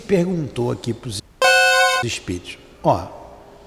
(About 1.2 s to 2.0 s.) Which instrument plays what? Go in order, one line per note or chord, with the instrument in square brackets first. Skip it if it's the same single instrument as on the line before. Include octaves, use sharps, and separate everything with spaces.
[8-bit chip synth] C5 F#5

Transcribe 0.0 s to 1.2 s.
perguntou aqui para os